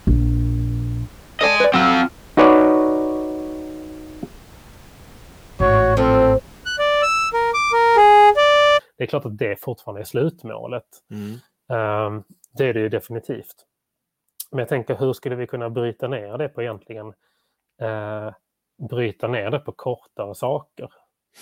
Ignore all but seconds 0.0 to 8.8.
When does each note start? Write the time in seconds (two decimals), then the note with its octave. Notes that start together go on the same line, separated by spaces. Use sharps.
0.07 A#1
1.41 A4 D5 D#5 G#5 A5
1.60 B4 D5
1.74 F#3 C4 F4
2.37 D#4 F#4 B4 C#5 D5
5.60 A1 G#2 F#4 C#5
5.97 F3 C4 A4
6.66 F#6
6.79 D5
7.02 E6
7.33 A#4
7.54 D6
7.73 A#4
7.97 G#4
8.37 D5